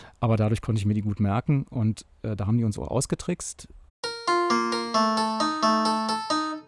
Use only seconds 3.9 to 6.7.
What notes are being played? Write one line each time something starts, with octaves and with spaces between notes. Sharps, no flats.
A#4
F4
A#3
A#4
A3
A4
D#4
A3
A4
A4
D#4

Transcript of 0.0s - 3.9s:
Aber dadurch konnte ich mir die gut merken und äh, da haben die uns auch ausgetrickst,